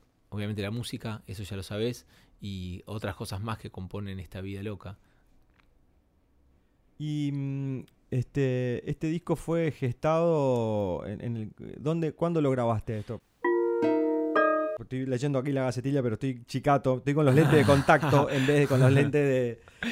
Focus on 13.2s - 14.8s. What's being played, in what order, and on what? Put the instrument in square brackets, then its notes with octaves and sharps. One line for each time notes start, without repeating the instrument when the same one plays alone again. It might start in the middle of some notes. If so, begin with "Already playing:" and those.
[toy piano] F4 [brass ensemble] A#4
[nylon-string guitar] D#4 E5
[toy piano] A4 D5 [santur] D#5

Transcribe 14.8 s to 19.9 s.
Estoy leyendo aquí la gacetilla, pero estoy chicato, estoy con los lentes de contacto en vez de con los lentes de...